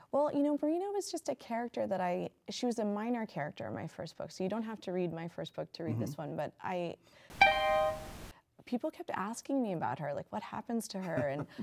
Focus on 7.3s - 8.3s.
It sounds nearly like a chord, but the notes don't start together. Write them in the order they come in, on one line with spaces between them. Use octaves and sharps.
G5 D#5 C6